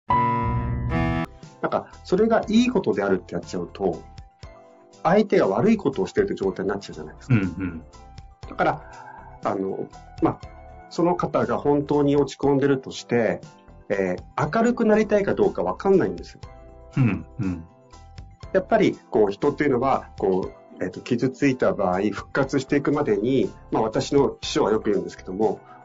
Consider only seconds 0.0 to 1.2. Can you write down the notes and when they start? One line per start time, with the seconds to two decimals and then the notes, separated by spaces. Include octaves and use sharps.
0.10 A#2 C#3 B5
0.43 D1 B1 B2
0.90 E3 B3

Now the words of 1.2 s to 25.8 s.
なんか、それがいいことであるってやっちゃうと、相手が悪いことをしてるという状態になっちゃうじゃないですか。うんうん。だから、あの、まあ、その方が本当に落ち込んでるとして、えー明るくなりたいかどうかわかんないんですよ。うんうん。やっぱり、こう、人っていうのは、こう、えっ、と、傷ついた場合、復活していくまでに、まあ、私の師匠はよく言うんですけども、